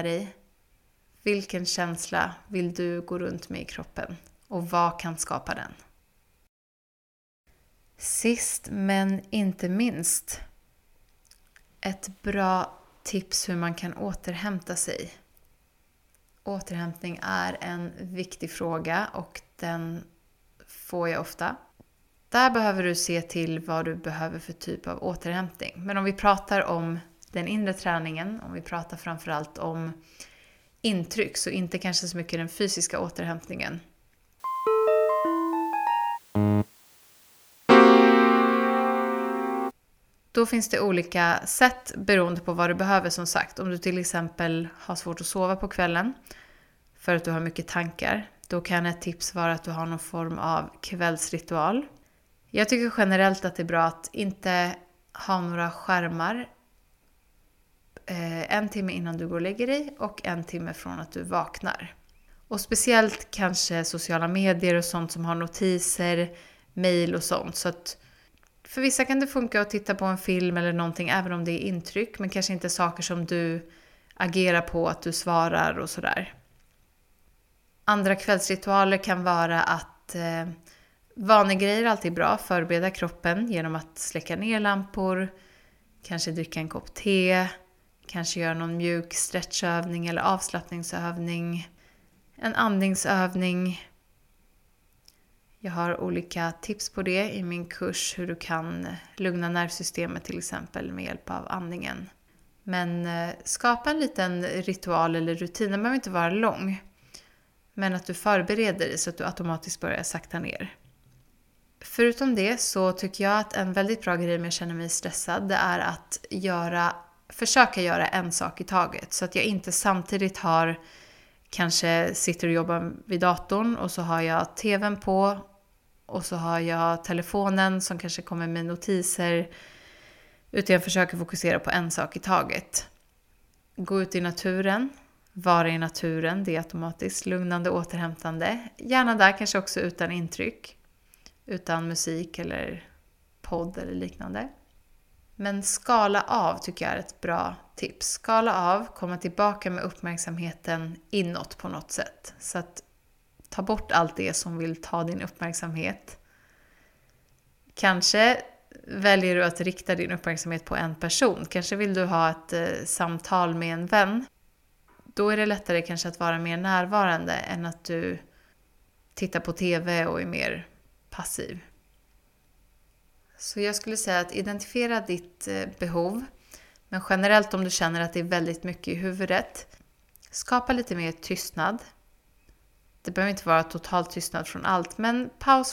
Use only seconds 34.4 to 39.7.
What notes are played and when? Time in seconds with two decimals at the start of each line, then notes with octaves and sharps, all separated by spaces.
34.44 C6
34.67 A4
34.87 D#5
35.09 C6
35.25 E4
35.53 A5
35.73 G#5
35.87 A#5
36.35 G#2
37.69 A#3 C4 F#4 G4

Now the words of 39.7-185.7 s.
Då finns det olika sätt beroende på vad du behöver som sagt. Om du till exempel har svårt att sova på kvällen för att du har mycket tankar, då kan ett tips vara att du har någon form av kvällsritual. Jag tycker generellt att det är bra att inte ha några skärmar eh, en timme innan du går och lägger dig och en timme från att du vaknar. Och speciellt kanske sociala medier och sånt som har notiser, mail och sånt. Så att för vissa kan det funka att titta på en film eller någonting även om det är intryck, men kanske inte saker som du agerar på, att du svarar och sådär. Andra kvällsritualer kan vara att eh, vanegrejer är alltid bra. Förbereda kroppen genom att släcka ner lampor, kanske dricka en kopp te, kanske göra någon mjuk stretchövning eller avslappningsövning, en andningsövning. Jag har olika tips på det i min kurs hur du kan lugna nervsystemet till exempel med hjälp av andningen. Men eh, skapa en liten ritual eller rutin, den behöver inte vara lång. Men att du förbereder dig så att du automatiskt börjar sakta ner. Förutom det så tycker jag att en väldigt bra grej om jag känner mig stressad, det är att göra, försöka göra en sak i taget. Så att jag inte samtidigt har, kanske sitter och jobbar vid datorn och så har jag TVn på och så har jag telefonen som kanske kommer med notiser. Utan jag försöker fokusera på en sak i taget. Gå ut i naturen, vara i naturen, det är automatiskt lugnande, återhämtande. Gärna där kanske också utan intryck. Utan musik eller podd eller liknande. Men skala av tycker jag är ett bra tips. Skala av, komma tillbaka med uppmärksamheten inåt på något sätt. Så att ta bort allt det som vill ta din uppmärksamhet. Kanske väljer du att rikta din uppmärksamhet på en person. Kanske vill du ha ett eh, samtal med en vän då är det lättare kanske att vara mer närvarande än att du tittar på TV och är mer passiv. Så jag skulle säga att identifiera ditt eh, behov. Men generellt om du känner att det är väldigt mycket i huvudet. Skapa lite mer tystnad. Det behöver inte vara total tystnad från allt, men paus